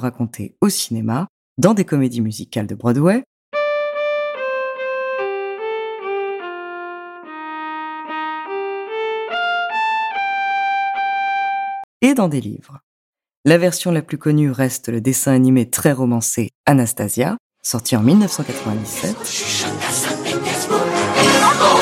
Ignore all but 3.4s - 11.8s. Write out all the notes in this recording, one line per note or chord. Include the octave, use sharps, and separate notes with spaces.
D5
D5
C5
C5
G4
A4
G4
F4
D#4
D#4
G4
A4
F5
A5
G5
G5